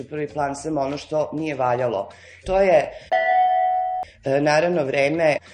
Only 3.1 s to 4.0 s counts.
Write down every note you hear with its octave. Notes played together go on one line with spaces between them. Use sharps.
E5 F#5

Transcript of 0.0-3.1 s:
prvi plan samo ono što nije valjalo. To je